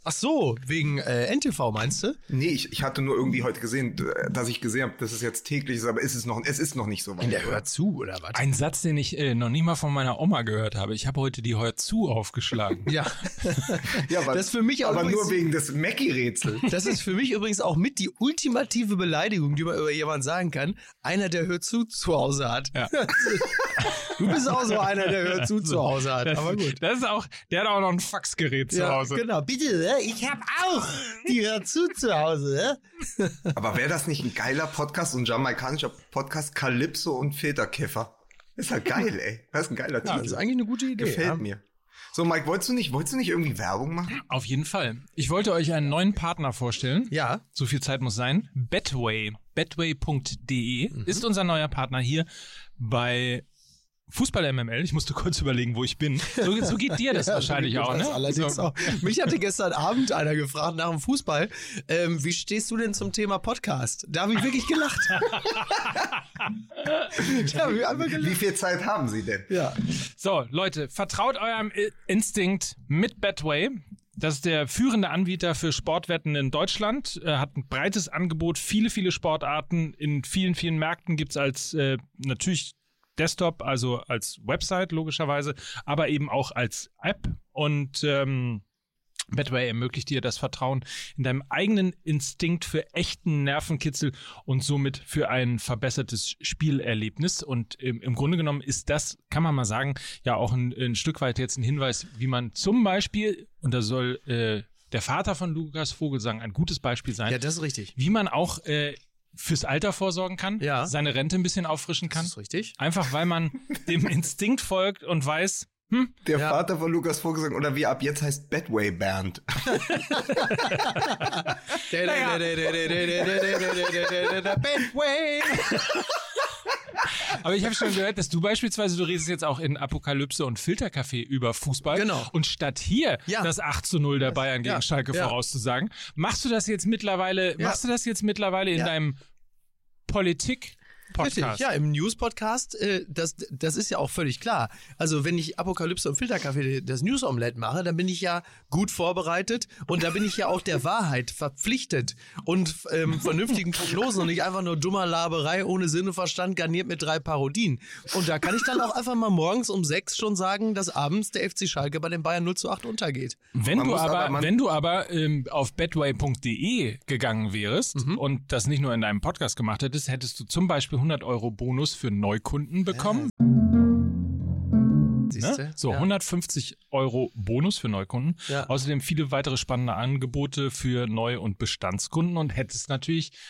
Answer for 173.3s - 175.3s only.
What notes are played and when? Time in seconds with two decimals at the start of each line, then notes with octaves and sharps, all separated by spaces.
173.40 C3 A#3
173.56 F2 A3
173.73 F1 A#3
173.90 F1
174.07 F2
174.23 F1
174.40 F1
174.56 F1
174.72 C3 A3
174.89 D2
175.06 C3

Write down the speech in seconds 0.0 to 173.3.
Ach so, wegen äh, NTV meinst du? Nee, ich, ich hatte nur irgendwie heute gesehen, dass ich gesehen habe, dass es jetzt täglich ist, aber ist es noch, es ist noch nicht so weit. Der hört zu, oder was? Ein Satz, den ich äh, noch nie mal von meiner Oma gehört habe. Ich habe heute die Hör zu aufgeschlagen. Ja. Ja, aber, Das ist für mich auch aber übrigens- nur wegen des Mackie-Rätsels. Das ist für mich übrigens auch mit die ultimative Beleidigung, die man über jemanden sagen kann. Einer, der hört zu zu Hause hat. Ja. Du bist auch so einer, der hört zu zu Hause hat. Aber gut. Das ist auch, der hat auch noch ein Faxgerät zu Ja, Hause. genau. Bitte, ich hab auch die hört zu zu Hause. Aber wäre das nicht ein geiler Podcast, ein jamaikanischer Podcast, Calypso und Filterkäfer? Ist halt geil, ey. Das ist ein geiler Ja, das ist Titel. eigentlich eine gute Idee. Gefällt ja. mir. So, Mike, wolltest du nicht, wolltest du nicht irgendwie Werbung machen? Auf jeden Fall. Ich wollte euch einen neuen Partner vorstellen. Ja. So viel Zeit muss sein. Betway. Betway.de Mhm. ist unser neuer Partner hier bei Fußball MML. Ich musste kurz überlegen, wo ich bin. So, so geht dir das Ja, wahrscheinlich auch, ne? Allerdings so. auch. Mich hatte gestern Abend einer gefragt nach dem Fußball, ähm, wie stehst du denn zum Thema Podcast? Da habe ich wirklich gelacht. ich einfach Wie gelacht. viel Zeit haben Sie denn? Ja. So, Leute, vertraut eurem Instinkt mit Betway. Das ist der führende Anbieter für Sportwetten in Deutschland. Er hat ein breites Angebot, viele, viele Sportarten. In vielen, vielen Märkten gibt's als äh, natürlich Desktop, also als Website logischerweise, aber eben auch als App. Und ähm, Betway ermöglicht dir das Vertrauen in deinem eigenen Instinkt für echten Nervenkitzel und somit für ein verbessertes Spielerlebnis. Und im, im Grunde genommen ist das, kann man mal sagen, ja auch ein, ein Stück weit jetzt ein Hinweis, wie man zum Beispiel, und da soll äh, der Vater von Lukas Vogelsang ein gutes Beispiel sein, ja, das ist richtig. wie man auch äh, fürs Alter vorsorgen kann, Ja. seine Rente ein bisschen auffrischen kann. Das ist richtig. Einfach weil man dem Instinkt folgt und weiß, hm, Der Ja. Vater von Lukas vorgesagt, oder wie ab jetzt heißt Bedway Band. Bedway. Aber ich habe schon gehört, dass du beispielsweise, du redest jetzt auch in Apokalypse und Filtercafé über Fußball. Genau. Und statt hier Ja. das 8 zu 0 der Bayern gegen Ja. Schalke Ja. vorauszusagen, machst du das jetzt mittlerweile, machst du das jetzt mittlerweile in deinem Politik Podcast? Richtig, ja, im News-Podcast, äh, das, das ist ja auch völlig klar. Also wenn ich Apokalypse und Filterkaffee das News-Omelette mache, dann bin ich ja gut vorbereitet und da bin ich ja auch der Wahrheit verpflichtet und ähm, vernünftigen Prognosen und nicht einfach nur dummer Laberei ohne Sinn und Verstand garniert mit drei Parodien. Und da kann ich dann auch einfach mal morgens um sechs schon sagen, dass abends der FC Schalke bei den Bayern 0 zu 8 untergeht. Wenn Man du aber, aber- wenn du aber ähm, auf betway.de gegangen wärst Mhm. und das nicht nur in deinem Podcast gemacht hättest, hättest du zum Beispiel 100 Euro Bonus für Neukunden bekommen.